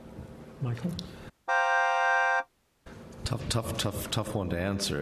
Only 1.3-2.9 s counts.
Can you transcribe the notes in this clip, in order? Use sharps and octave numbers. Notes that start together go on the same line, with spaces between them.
C5 F5 G5 A#5 D6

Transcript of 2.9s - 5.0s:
Tough, tough, tough, tough one to answer.